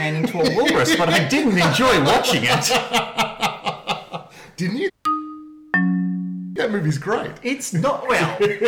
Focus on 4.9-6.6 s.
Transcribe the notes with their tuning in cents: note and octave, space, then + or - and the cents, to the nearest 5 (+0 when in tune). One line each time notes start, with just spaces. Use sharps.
D#4 -30 D#6 +0
F#3 -30 C#4 +0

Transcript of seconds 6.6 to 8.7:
That movie's great. It's not well.